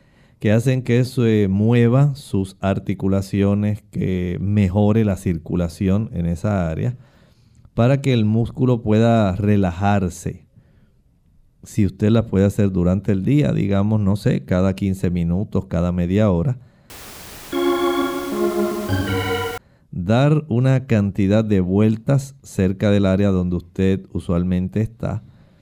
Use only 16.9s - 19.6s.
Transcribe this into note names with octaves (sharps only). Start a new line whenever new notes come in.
C#4 F4 C#6
G#3 F4
G2 C#4 G6
A#4 F#5 B5